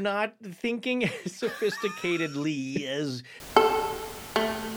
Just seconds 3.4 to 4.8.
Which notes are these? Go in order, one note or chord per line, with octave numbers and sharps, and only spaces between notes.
A4
A3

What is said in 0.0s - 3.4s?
not thinking as sophisticatedly as